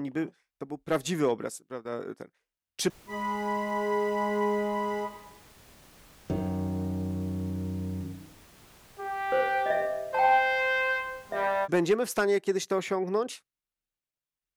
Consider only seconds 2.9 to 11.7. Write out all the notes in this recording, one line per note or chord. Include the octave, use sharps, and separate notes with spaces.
G#3 B5
F#2 D#3
G4
C5
D#5 E5
C5 G5 A5
G3 E5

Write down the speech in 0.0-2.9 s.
niby to był prawdziwy obraz, prawda? Ten. Czy